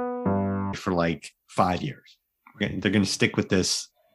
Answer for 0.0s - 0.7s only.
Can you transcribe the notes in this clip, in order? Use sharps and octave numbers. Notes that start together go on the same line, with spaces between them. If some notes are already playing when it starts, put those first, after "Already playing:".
Already playing: B3
G2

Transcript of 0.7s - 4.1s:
for like five years. They're going to stick with this